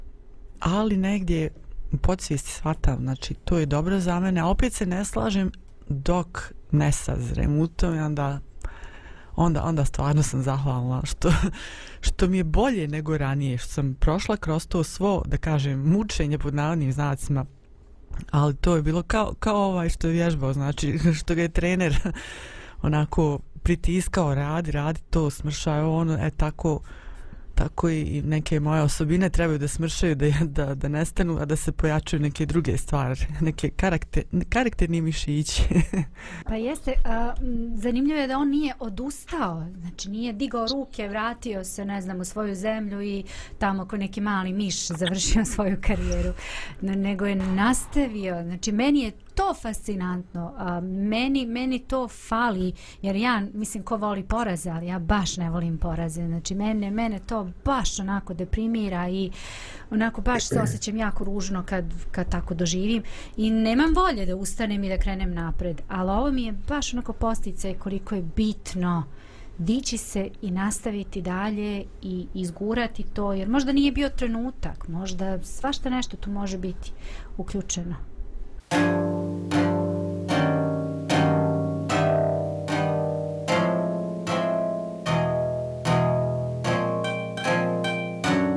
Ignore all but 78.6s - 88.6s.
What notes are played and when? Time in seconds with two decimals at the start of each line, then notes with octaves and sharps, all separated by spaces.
78.71 G2 D3 F3 G#5
79.51 G2 D3 F3
80.29 G2 D#3 F#3 A#3 C#4 D5
81.10 G2 D#3 F#3 A#3 C#4
81.89 G2 D#3 G3 B3 E5
82.68 G2 D#3 G3 B3
83.48 A2 F3 G#3 C4 F5
84.27 A2 F3 G#3 C4 E5
85.06 E2 B2 G#3 D#5
85.85 E2 B2 G#3
86.64 A#2 F3 G#3 C4 C#5
87.04 G5
87.37 G5
87.44 A#2 F3 G#3 C4 G#5
87.84 G5
88.24 F#2 D3 F#3 F#5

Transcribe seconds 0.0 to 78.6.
Ali negdje u podsvijesti shvatam, znači to je dobro za mene, a opet se ne slažem dok ne sazrem u tom i onda onda, onda stvarno sam zahvalna što, što mi je bolje nego ranije, što sam prošla kroz to svo, da kažem, mučenje pod navodnim znacima, ali to je bilo kao, kao ovaj što je vježbao, znači što ga je trener onako pritiskao, radi, radi to, smršao ono, e tako, tako i neke moje osobine trebaju da smršaju, da, da, da nestanu, a da se pojačaju neke druge stvari, neke karakter, karakterni mišići. pa jeste, a, zanimljivo je da on nije odustao, znači nije digao ruke, vratio se, ne znam, u svoju zemlju i tamo ko neki mali miš završio svoju karijeru, nego je nastavio, znači meni je to fascinantno. A, meni, meni to fali, jer ja, mislim, ko voli poraze, ali ja baš ne volim poraze. Znači, mene, mene to baš onako deprimira i onako baš se osjećam jako ružno kad, kad tako doživim. I nemam volje da ustanem i da krenem napred. Ali ovo mi je baš onako postice koliko je bitno dići se i nastaviti dalje i izgurati to, jer možda nije bio trenutak, možda svašta nešto tu može biti uključeno.